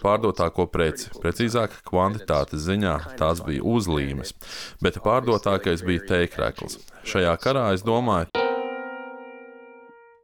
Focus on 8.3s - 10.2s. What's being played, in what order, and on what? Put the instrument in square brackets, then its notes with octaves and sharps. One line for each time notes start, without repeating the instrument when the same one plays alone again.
[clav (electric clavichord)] B3 C4 [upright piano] A#4